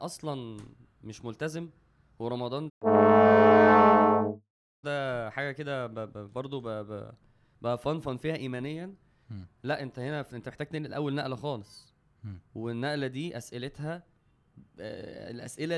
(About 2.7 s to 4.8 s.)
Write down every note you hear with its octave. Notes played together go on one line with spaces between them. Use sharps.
G#2 A3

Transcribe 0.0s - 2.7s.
أصلا مش ملتزم ورمضان